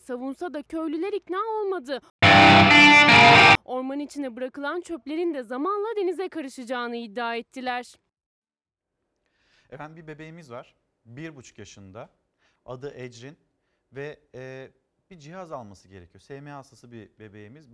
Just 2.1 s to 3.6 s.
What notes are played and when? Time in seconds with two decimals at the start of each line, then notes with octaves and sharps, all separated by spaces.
2.23 G2 E3
2.71 D4
3.09 C#3 A#3
3.33 A2 G4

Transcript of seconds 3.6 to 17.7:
Orman içine bırakılan çöplerin de zamanla denize karışacağını iddia ettiler. Efendim bir bebeğimiz var. Bir buçuk yaşında. Adı Ecrin ve e, bir cihaz alması gerekiyor. SMA hastası bir bebeğimiz